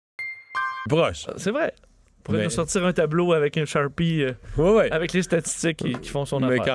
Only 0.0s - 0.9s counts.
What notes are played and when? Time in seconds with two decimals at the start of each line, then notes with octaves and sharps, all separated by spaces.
0.19 C7
0.55 C6 D6 G6